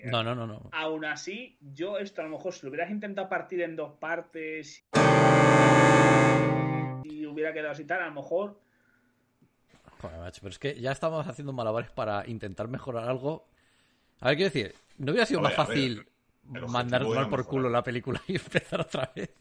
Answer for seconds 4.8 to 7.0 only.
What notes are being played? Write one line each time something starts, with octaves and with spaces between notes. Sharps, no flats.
D2 A2 C3 D#3 G3 D4 E4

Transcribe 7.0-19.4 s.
y hubiera quedado así tal, a lo mejor... Joder, macho, pero es que ya estamos haciendo malabares para intentar mejorar algo. A ver, quiero decir, ¿no hubiera sido más fácil mandar tomar por culo la película y empezar otra vez?